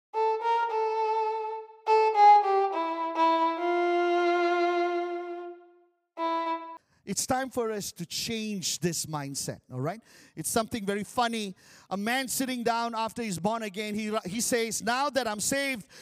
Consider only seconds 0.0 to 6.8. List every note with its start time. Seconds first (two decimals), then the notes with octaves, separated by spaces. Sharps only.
0.15 A4
0.43 A#4
0.71 A4
1.87 A4
2.16 G#4
2.44 G4
2.73 E4
3.16 E4
3.59 F4
6.18 E4